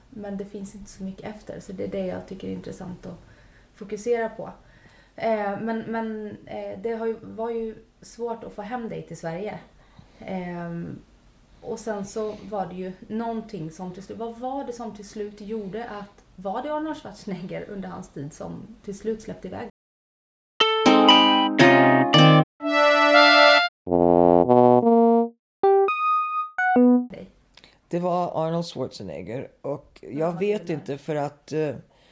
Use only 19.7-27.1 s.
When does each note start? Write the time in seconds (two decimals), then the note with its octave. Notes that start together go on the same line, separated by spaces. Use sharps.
20.61 A4
20.86 G#3 C4 D#4
21.09 G5 B5
21.59 C3 C#4 D#4 F4 D#5
22.14 D#3 C4 D5
22.62 D4 E5
23.13 F5
23.88 F2
24.46 B2
24.83 A#3
25.63 G4
25.88 D#6
26.58 F#5
26.76 B3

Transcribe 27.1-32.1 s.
dig? Det var Arnold Schwarzenegger och jag Ja, vet inte för att eh,